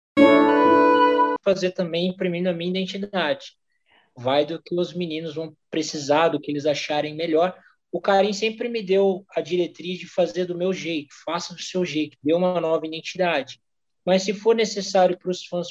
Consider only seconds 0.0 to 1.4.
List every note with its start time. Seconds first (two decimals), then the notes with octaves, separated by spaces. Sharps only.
0.17 D4 E4 A4 C#5
0.48 B4
0.65 E4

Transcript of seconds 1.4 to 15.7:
fazer também imprimindo a minha identidade. Vai do que os meninos vão precisar, do que eles acharem melhor o Karim sempre me deu a diretriz de fazer do meu jeito, faça do seu jeito, dê uma nova identidade. Mas se for necessário para os fãs